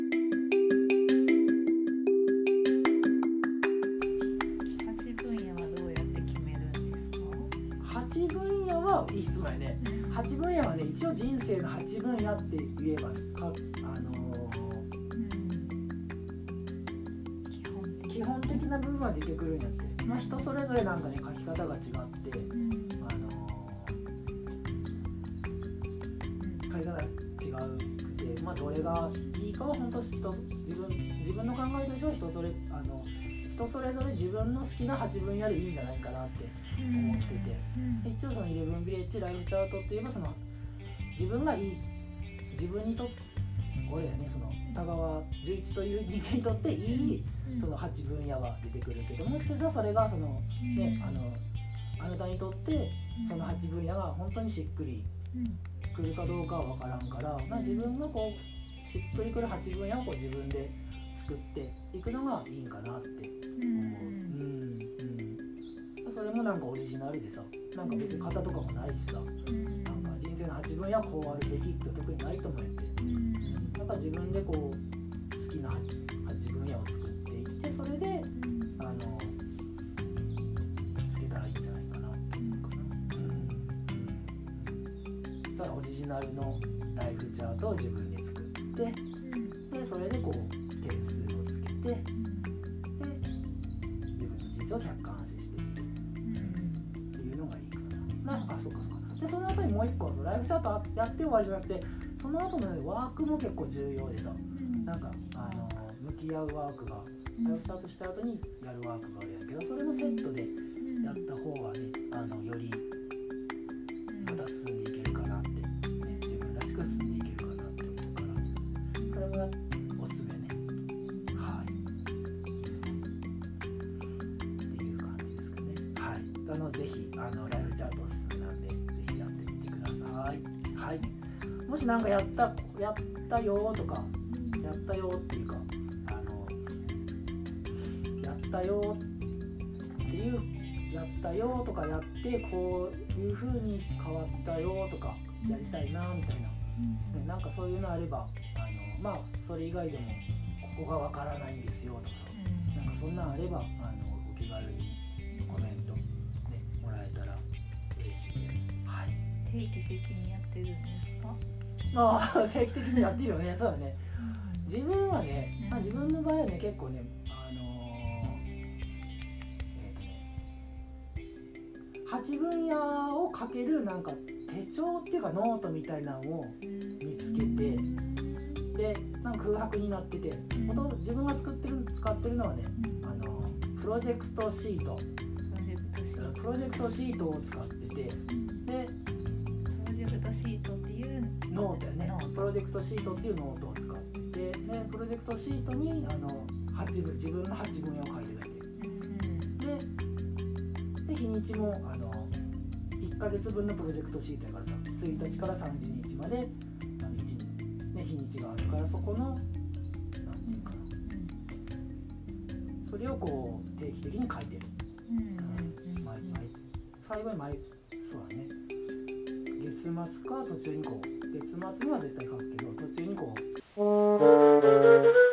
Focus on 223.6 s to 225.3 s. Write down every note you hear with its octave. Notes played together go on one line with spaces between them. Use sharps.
G#3
D3 A#4
A4
C#3 A4
A#4
A#4
B4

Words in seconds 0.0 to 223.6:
八分野はどうやって決めるんですか？8分野はいい質問やね。8分野はね一応人生の8分野って言えばか あの基本的な部分は出てくるんやって、まあ、人それぞれなんかね書き方が違って、あの書き方が違うくて、まあ、どれがいいかは本当人自分自分の考えとしては人それあの 人それぞれ自分の好きな8分野でいいんじゃないかなって 思ってて。一応そのイレブンビレッジライフチャートっていえばその自分がいい自分にとって俺やねその田川十一という人間にとっていい その8分野は出てくるけどもしかしたらそれがその ねあのあなたにとって その8分野が本当にしっくり くるかどうかは分からんから、まあ、自分がこうしっくりくる8分野をこう自分で 作っていくのがいいんかなって思う。うん。うんそれもなんかオリジナルでさなんか別に型とかもないしさなん か人生の8分野はこうあるべきって特にないと思うんやって、うん、だから自分でこう 好きな 8, 分野を作っていってそれで あのつけたらいいんじゃないかなって思うかな。うん。うん。だからオリジナルのライフチャートを自分で作ってでそれでこう点数をつけてで自分の人生を客観視していくっていうのがいいかな。なあそうかそうか。でその後にもう一個ライフチャートやって終わりじゃなくてその後の、ね、ワークも結構重要でさなんかあの向き合うワークがライフチャートした後にやるワークがあるんやけどそれもセットでやった方がねあのよりまた進んでいけるかなって、ね、自分らしく進んでいけるかなって思うからこれもおすすめね。はい。っていう感じですかね。はい。あのぜひあのライフチャートおすすめなんでぜひやってみてください。はい。もしなんかやったやったよとかやったよっていうかあのやったよっていうやったよとかやってこういう風に変わったよとかやりたいなみたいな、ね、なんかそういうのあればあのまあそれ以外でもここがわからないんですよとかさなんかそんなんあればあのお気軽にコメント、ね、もらえたら嬉しいです。はい。定期的にやってるんですか？ああ定期的にやってるよね。そうだね。自分はね、まあ、自分の場合はね結構ねあのーえっ、とね八分野を書けるなんか手帳っていうかノートみたいなのを見つけてでなんか空白になってて元々自分が作ってる使ってるのはねあのプロジェクトシート。プロジェクトシートを使っててートっていうノートやね。プロジェクトシートっていうノートを使っててで プロジェクトシートにあの8分自分の8分野を書いて書い てでで日にちもあの 1ヶ月分のプロジェクトシートやからさ1日から30日まであ の1日,、ね、日にちがあるからそこの何て 言うか。なそれをこう定期的に書いてる、うん、毎毎幸い毎そうだね月末か途中にこう月末には絶対書くけど途中にこう